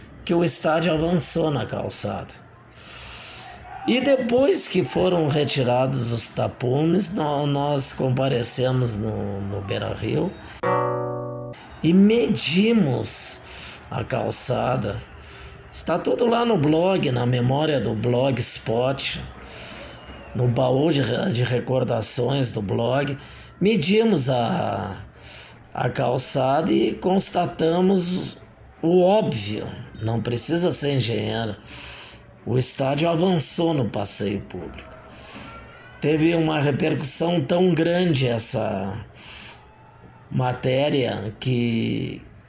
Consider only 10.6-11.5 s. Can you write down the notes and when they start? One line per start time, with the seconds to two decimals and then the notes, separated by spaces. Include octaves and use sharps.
10.63 B2 F#3 D4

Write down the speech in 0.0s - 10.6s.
que o estádio avançou na calçada. E depois que foram retirados os tapumes, nós comparecemos no, no Beira Rio